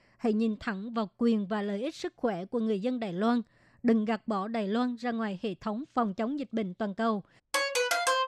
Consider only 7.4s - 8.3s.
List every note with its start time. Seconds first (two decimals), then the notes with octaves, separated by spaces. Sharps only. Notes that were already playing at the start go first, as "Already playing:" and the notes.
7.54 C#5
7.75 B4
7.91 F5
8.07 C5